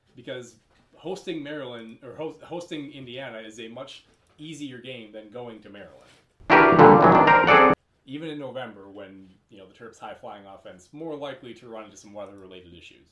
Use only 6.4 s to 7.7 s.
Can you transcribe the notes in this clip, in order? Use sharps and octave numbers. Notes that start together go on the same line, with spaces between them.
D4 E4 F#4 G4 A#4 B4
A#2 D3 G3
A2 E3 F#3
D#3 D4
A#4 C5 G5 A#5
C4 G#4 A4 D5 F#5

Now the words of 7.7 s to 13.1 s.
Even in November, when you know the Terps' high flying offense more likely to run into some weather related issues.